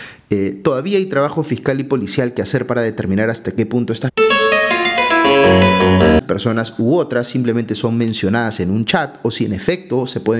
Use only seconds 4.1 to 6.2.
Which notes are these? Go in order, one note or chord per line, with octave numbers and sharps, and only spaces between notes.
A4
C#5
D#5
F4
F5
B4
E4
C#3
F#2
B4
F#2
D#2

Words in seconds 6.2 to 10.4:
personas u otras simplemente son mencionadas en un chat o si en efecto se puede